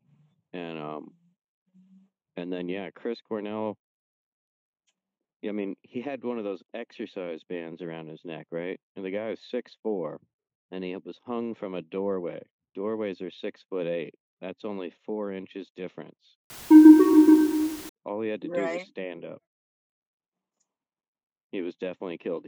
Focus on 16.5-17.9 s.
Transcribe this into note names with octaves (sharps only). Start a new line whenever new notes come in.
D#4
D#4
F#4
D#4
D#4